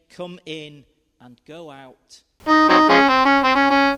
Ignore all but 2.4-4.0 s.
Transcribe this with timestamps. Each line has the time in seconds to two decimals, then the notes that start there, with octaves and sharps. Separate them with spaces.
2.48 D#4
2.69 F#3 C4 D#4
2.89 F3 G#3 C#4
3.09 C4
3.25 C#4
3.44 C4
3.55 C#4
3.70 C#4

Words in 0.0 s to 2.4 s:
come in and go out